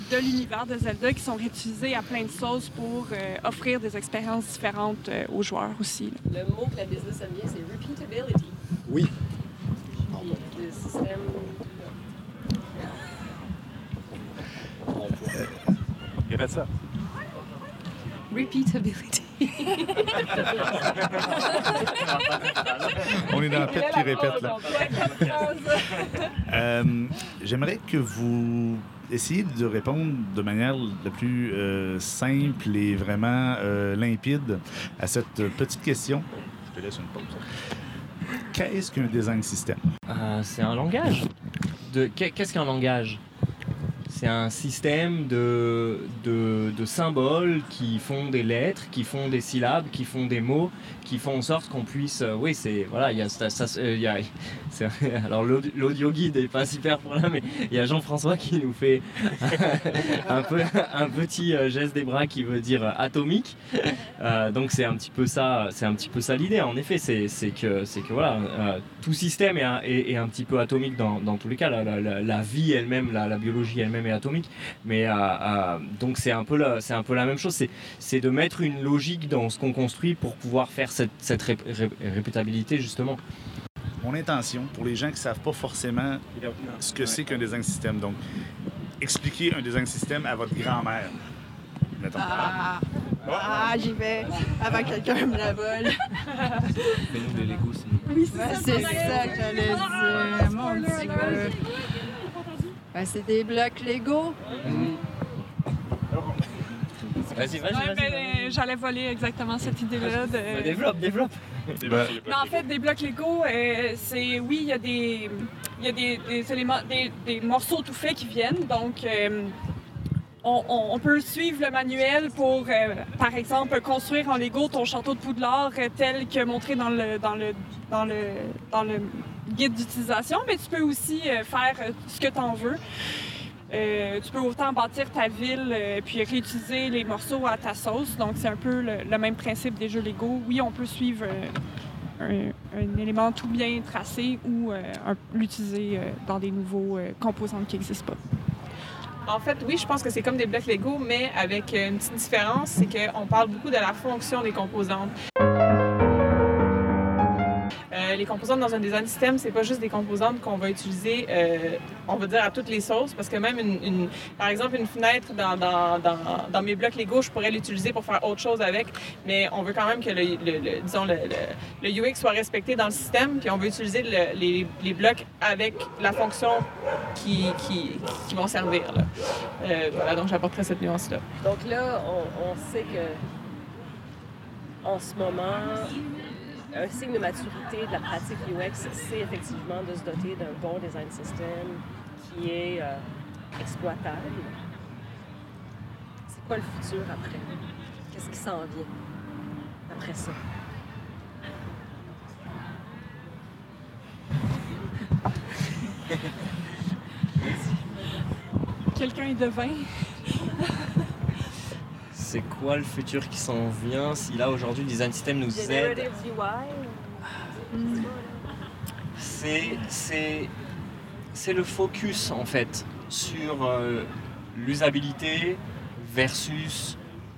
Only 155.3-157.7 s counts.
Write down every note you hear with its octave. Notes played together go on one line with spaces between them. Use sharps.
C5
G#2 C#5
F5
E5
G#2
C5
E2 A#4
C#5
E2
A#4
G2 A#4
G2
G#2 G#5
F5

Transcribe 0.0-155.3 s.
de l'univers de Zelda qui sont réutilisées à plein de sauces pour euh, offrir des expériences différentes euh, aux joueurs aussi. là. Le mot que la business aime bien, c'est repeatability. Oui. Puis le système. Répète ça. Repeatability. On est dans la pète qui répète là. Euh, J'aimerais que vous essayiez de répondre de manière la plus euh, simple et vraiment euh, limpide à cette petite question. Je te laisse une pause. Qu'est-ce qu'un design system? Euh, c'est un langage. De, qu'est-ce qu'un langage? C'est un système de, de, symboles qui font des lettres, qui font des syllabes, qui font des mots, qui font en sorte qu'on puisse. euh, oui, c'est voilà, il y a alors l'audi- l'audio guide est pas super pour là, mais il y a Jean-François qui nous fait un petit euh, geste des bras qui veut dire euh, atomique. Donc c'est un petit peu ça, c'est un petit peu ça l'idée. En effet, c'est que que voilà, tout système est un, petit peu atomique dans, dans tous les cas. La vie elle-même, la, la biologie elle-même atomique. Mais euh, euh, donc c'est un peu la, c'est un peu la même chose. C'est c'est de mettre une logique dans ce qu'on construit pour pouvoir faire cette, cette ré- ré- répétabilité justement. Mon intention, pour les gens qui ne savent pas forcément ce que c'est qu'un design system, donc expliquer un design system à votre grand-mère. Mettons. Ah, ah j'y vais avant que quelqu'un me la vole. Fais-nous des Lego, Oui, c'est ça que j'allais dire. Mon Dieu. Ben, c'est des blocs Lego. Vas-y, vas-y, Ouais, J'allais voler exactement cette idée-là. de- Développe, développe. Mais en fait, des blocs Lego, euh, c'est oui, il y a des, il y a des, des éléments, des, des morceaux tout faits qui viennent. Donc, euh, on, on- on peut suivre le manuel pour, euh, par exemple, construire en Lego ton château de Poudlard tel que montré dans le, dans le, dans le, dans le guide d'utilisation. Mais tu peux aussi euh, faire euh, ce que tu en veux. Euh, tu peux autant bâtir ta ville euh, puis réutiliser les morceaux à ta sauce. Donc, c'est un peu le, même principe des jeux Lego. Oui, on peut suivre un, un élément tout bien tracé ou l'utiliser dans des nouveaux composants qui n'existent pas. En fait, oui, je pense que c'est comme des blocs Lego, mais avec euh, une petite différence, c'est qu'on parle beaucoup de la fonction des composantes.